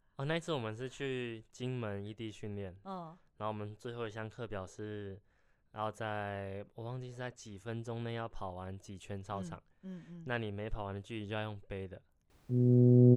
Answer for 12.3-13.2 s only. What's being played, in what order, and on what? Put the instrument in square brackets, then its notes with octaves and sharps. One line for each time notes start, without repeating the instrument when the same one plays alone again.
[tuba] B2